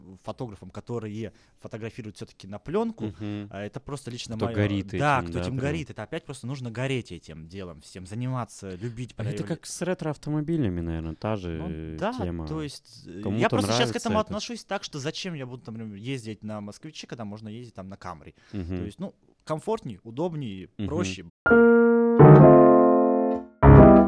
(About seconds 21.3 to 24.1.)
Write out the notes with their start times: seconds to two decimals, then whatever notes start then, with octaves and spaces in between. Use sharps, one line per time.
21.46 A#3 F6
22.19 D3 D#3 F#3 G#3 D#4
22.38 A3 C4 F4 D#5
23.63 G#1 C#2
23.77 G3 B3 E4 D#5 E5